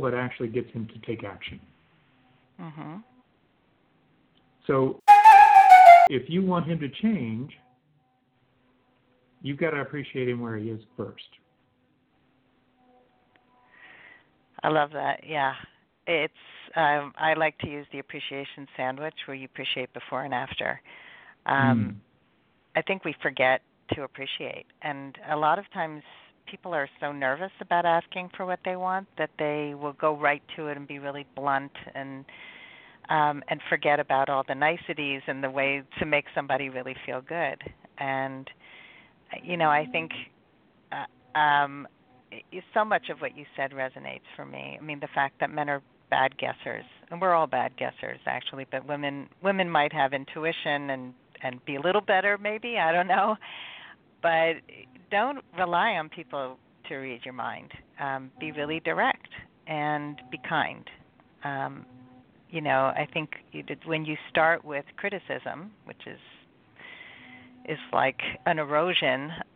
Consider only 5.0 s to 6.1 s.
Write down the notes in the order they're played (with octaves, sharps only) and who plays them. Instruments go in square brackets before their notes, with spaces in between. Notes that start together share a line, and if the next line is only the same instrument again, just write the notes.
[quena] G#5
A5
G5
G#5
G5
F#5
F5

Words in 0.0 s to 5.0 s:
that actually gets him to take action. Mm-hmm. So